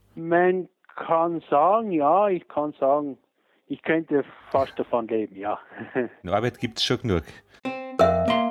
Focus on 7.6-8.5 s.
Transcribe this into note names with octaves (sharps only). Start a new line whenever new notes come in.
C4
F2 A#4 E5
A#3 C6